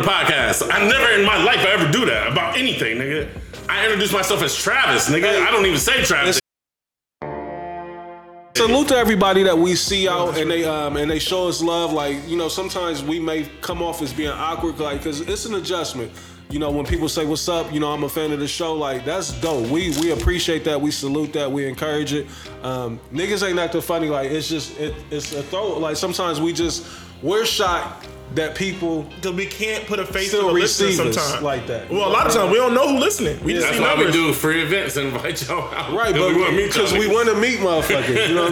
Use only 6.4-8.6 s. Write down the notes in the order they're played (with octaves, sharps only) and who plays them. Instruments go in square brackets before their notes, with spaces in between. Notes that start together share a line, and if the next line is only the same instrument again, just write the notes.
[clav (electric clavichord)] D2 [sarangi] F3